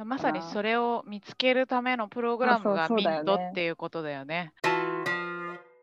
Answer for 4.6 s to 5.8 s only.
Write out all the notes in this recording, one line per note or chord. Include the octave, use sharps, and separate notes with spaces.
E3 F4 F#4 A5
F3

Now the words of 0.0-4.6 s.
まさにそれを見つけるためのプログラムがあそうミンそうだよねトっていうことだよね。